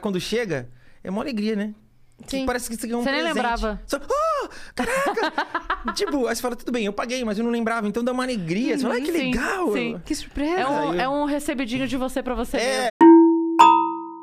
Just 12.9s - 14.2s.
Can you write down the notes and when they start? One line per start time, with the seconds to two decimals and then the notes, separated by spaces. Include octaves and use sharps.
13.01 E4
13.59 A#5 B5 D#6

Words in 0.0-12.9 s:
Quando chega, é uma alegria, né? Que Sim. parece que você ganhou um Você nem presente. lembrava. Só, oh, caraca! tipo, aí você fala, tudo bem, eu paguei, mas eu não lembrava. Então dá uma alegria. Você fala, ah, que Sim, legal! sim. Que surpresa. É um, Aí eu- é um recebidinho de você pra você É.